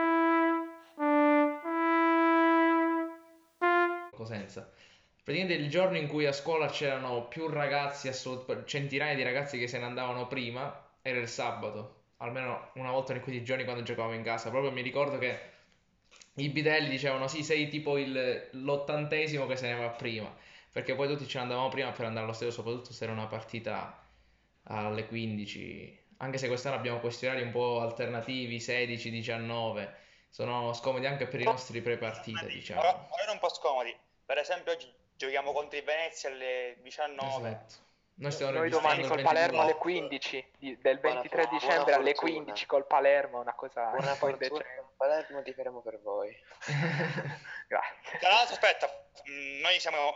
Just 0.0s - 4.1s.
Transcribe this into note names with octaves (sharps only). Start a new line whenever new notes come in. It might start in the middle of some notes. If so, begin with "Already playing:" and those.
Already playing: E4
D4
E4
F4